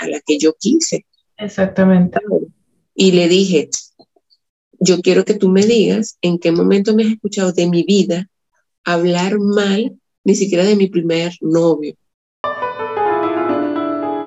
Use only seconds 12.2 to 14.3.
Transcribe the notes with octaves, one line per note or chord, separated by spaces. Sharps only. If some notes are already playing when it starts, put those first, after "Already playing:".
D5
B4
A4
G#4
F4
E4
E4
F4
E4
D4
E4
G#4